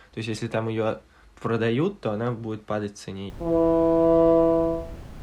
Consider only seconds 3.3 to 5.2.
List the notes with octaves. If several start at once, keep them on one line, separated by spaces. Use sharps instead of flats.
E3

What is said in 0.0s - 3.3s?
То есть если там ее продают, то она будет падать в цене.